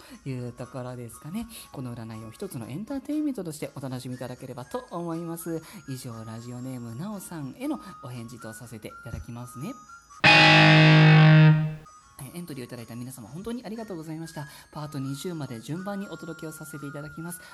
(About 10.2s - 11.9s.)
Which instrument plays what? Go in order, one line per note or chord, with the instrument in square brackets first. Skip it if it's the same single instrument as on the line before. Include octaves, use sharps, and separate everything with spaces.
[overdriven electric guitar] D#3 G#5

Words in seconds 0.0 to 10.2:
というところですかね。この占いを一つのエンターテインメントとしてお楽しみいただければと思います。以上ラジオネームなおさんへのお返事とさせていただきますね。